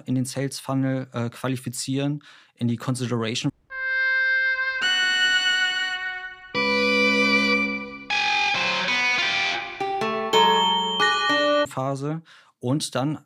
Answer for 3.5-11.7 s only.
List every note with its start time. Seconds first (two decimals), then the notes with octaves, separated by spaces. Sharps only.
3.72 C5
4.82 F#4 F#6
6.55 C#2 B4 D6
8.11 G4 G#5
8.55 F#3 C5
8.89 B3
9.18 F4 G4
9.80 G4
10.01 A3
10.33 F#3 G#3 A4 G7
11.00 G#4 D6 F#6 A#6
11.29 D4